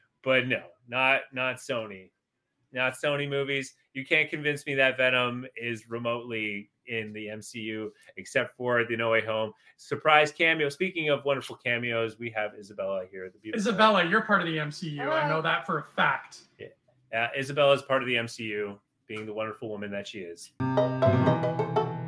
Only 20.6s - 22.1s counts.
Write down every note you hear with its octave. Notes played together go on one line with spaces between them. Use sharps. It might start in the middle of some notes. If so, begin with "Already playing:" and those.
Already playing: C3
B4 D#5
C5 E5
B2
C3
D#3
E3 B4 D#5
B4 D#5
A4 C5
F#4 A4